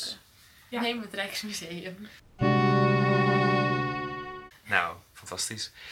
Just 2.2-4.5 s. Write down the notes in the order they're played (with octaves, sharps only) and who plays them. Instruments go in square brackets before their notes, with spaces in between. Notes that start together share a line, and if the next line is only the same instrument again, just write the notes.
[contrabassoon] D2 [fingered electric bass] C3 G#3 D4 [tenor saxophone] G3 [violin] F#4